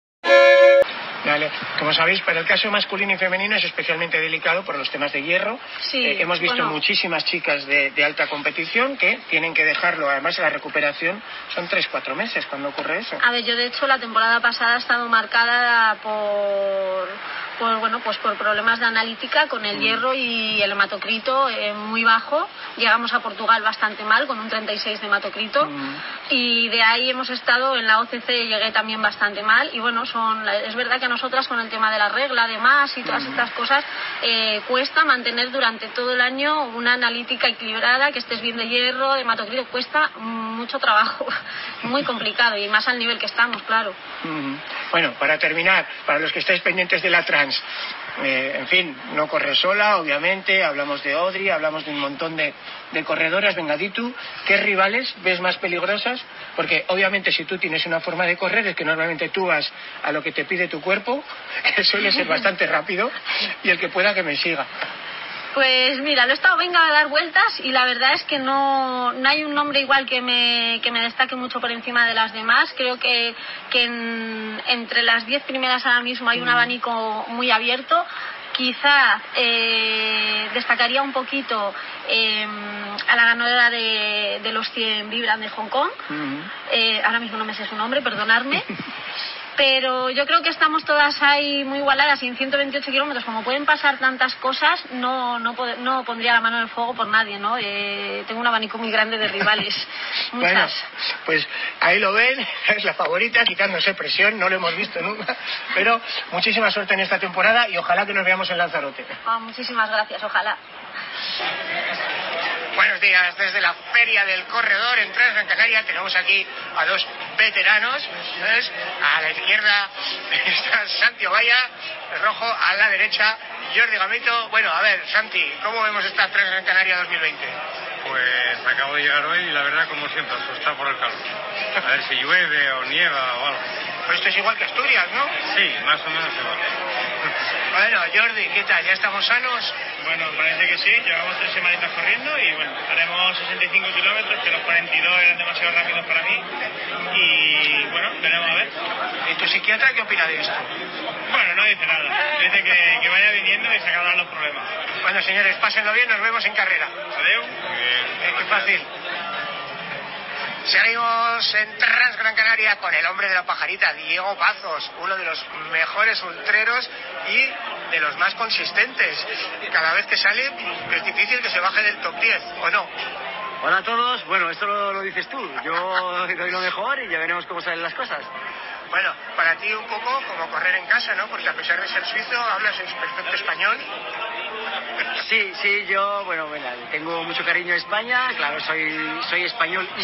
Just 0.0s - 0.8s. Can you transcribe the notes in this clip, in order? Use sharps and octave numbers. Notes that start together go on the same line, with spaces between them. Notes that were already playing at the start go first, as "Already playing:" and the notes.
F4 C#5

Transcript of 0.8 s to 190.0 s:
Vale. Como sabéis, para el caso masculino y femenino es especialmente delicado por los temas de hierro. Sí, Eh, hemos visto bueno. muchísimas chicas de, de alta competición que tienen que dejarlo. Además, la recuperación son 3-4 meses cuando ocurre eso. A ver, yo de hecho la temporada pasada ha estado marcada por, por bueno, pues por problemas de analítica con el hierro y el hematocrito eh, muy bajo. Llegamos a Portugal bastante mal con un 36 de hematocrito y de ahí hemos estado en la OCC llegué también bastante mal y bueno, son es verdad que a nosotras con el tema de la regla además y todas estas cosas eh, cuesta mantener durante todo el año una analítica equilibrada, que estés bien de hierro, de hematocrito, cuesta mucho trabajo, muy complicado y más al nivel que estamos, claro. Bueno, para terminar, para los que estáis pendientes de la trans, eh, en fin, no corre sola, obviamente, hablamos de Odri, hablamos de un montón de, de corredoras, venga, di ¿qué rivales ves más peligrosas? Porque obviamente si tú tienes una forma de correr es que normalmente tú vas a lo que te pide tu cuerpo, que suele ser bastante rápido, y el que pueda que me siga. Pues mira, lo he estado venga a dar vueltas y la verdad es que no, no hay un nombre igual que me, que me destaque mucho por encima de las demás. Creo que, que en- entre las diez primeras ahora mismo hay un abanico muy abierto. Quizá eh, destacaría un poquito eh, a la ganadora de, de los 100 Vibran de Hong Kong. Eh, ahora mismo no me sé su nombre, perdonadme. Pero yo creo que estamos todas ahí muy igualadas y en 128 kilómetros, como pueden pasar tantas cosas, no, no, no pondría la mano en el fuego por nadie, ¿no? Eh, tengo un abanico muy grande de rivales. Bueno, Muchas. pues ahí lo ven, es la favorita, quitándose presión, no lo hemos visto nunca, pero muchísima suerte en esta temporada y ojalá que nos veamos en Lanzarote. Ah, muchísimas gracias, ojalá. Buenos días, desde la Feria del Corredor en Gran Canaria tenemos aquí a dos veteranos. ¿ves? A la izquierda está Santi Ovalla, rojo a la derecha Jordi Gamito. Bueno, a ver, Santi, ¿cómo vemos esta Gran Canaria 2020? Pues acabo de llegar hoy y la verdad, como siempre, asustado por el calor. A ver si llueve o nieva o algo. Pues esto es igual que Asturias, ¿no? Sí, más o menos igual. Bueno, Jordi, ¿qué tal? ¿Ya estamos sanos? Bueno, parece que sí, llevamos tres semanitas corriendo y bueno, haremos 65 kilómetros, que los 42 eran demasiado rápidos para mí. Y bueno, veremos a ver. ¿Y tu psiquiatra qué opina de esto? Bueno, no dice nada. Dice que, que vaya viniendo y se acabarán los problemas. Bueno, señores, pásenlo bien, nos vemos en carrera. Adeu. Eh, qué fácil. Seguimos en Trans Gran Canaria con el hombre de la pajarita, Diego Pazos, uno de los mejores ultreros y de los más consistentes. Cada vez que sale es difícil que se baje del top 10, ¿o no? Hola a todos, bueno, esto lo, lo dices tú, yo doy lo mejor y ya veremos cómo salen las cosas. Bueno, para ti un poco como correr en casa, ¿no? Porque a pesar de ser suizo, hablas en perfecto español. Sí, sí, yo, bueno, bueno, tengo mucho cariño a España, claro, soy, soy español y